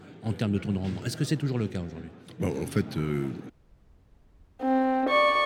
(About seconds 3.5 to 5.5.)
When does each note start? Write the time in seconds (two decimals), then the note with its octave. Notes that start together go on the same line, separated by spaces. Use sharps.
4.63 C4
5.09 D5 C#6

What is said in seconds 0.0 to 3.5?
en termes de taux de rendement. Est-ce que c'est toujours le cas aujourd'hui? En fait, euh,